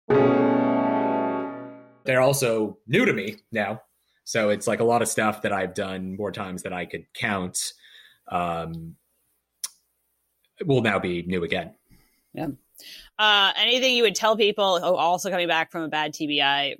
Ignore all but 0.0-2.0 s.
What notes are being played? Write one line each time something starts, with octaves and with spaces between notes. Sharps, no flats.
E2 B2 G3 A3 C#4 G#4